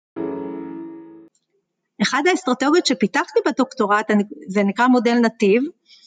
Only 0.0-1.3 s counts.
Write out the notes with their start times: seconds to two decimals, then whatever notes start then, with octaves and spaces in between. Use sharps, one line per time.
0.16 F#2 E3 A3 E4 G#4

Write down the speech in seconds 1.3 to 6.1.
אחד האסטרטגיות שפיתחתי בדוקטורט זה נקרא מודל נתיב,